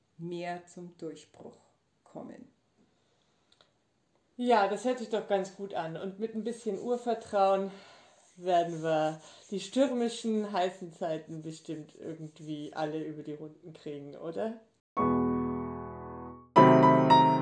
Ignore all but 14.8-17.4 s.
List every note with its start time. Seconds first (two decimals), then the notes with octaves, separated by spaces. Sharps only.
14.97 E2 B2 G#3 B3 C#6
16.56 C3 D#3 F#3 A3 C4 B5
16.83 B5
17.10 A#5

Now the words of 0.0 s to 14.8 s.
mehr zum Durchbruch kommen. Ja, das hört sich doch ganz gut an. Und mit ein bisschen Urvertrauen werden wir die stürmischen, heißen Zeiten bestimmt irgendwie alle über die Runden kriegen, oder?